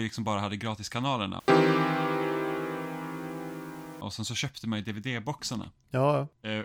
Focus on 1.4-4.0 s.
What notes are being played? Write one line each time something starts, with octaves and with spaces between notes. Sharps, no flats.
D#3 E3 C4 G4